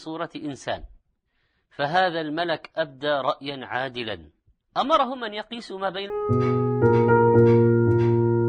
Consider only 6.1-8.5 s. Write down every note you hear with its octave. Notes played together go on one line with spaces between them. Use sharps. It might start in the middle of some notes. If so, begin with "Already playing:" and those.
Already playing: G#4
B2
A#2 A#4
A#4
A#2 A#4
A#2